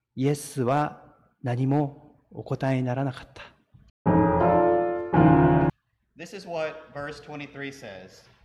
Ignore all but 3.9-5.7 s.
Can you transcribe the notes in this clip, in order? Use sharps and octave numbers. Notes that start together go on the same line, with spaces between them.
E1 F2 D#4
F4 A4 D5
F#1 E2 D#3 F3 F4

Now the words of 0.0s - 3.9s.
イエスは何もお答えにならなかった。